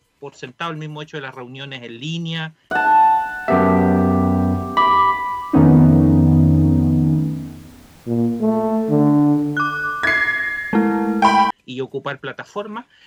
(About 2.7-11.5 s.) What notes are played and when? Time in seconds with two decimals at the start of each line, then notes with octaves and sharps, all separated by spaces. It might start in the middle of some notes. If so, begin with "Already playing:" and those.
2.71 F#5 A5
3.48 F#2 B3 G4 E5
4.77 B5 D6
5.53 F2 D#3 A3 B3 C#4 D#4
8.07 A#2
8.41 A3
8.90 D3
9.57 D6 F#6
10.03 G#6 A#6 C7
10.73 G#3 A3 E4
11.22 G5 B5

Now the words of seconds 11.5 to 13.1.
y ocupar plataformas,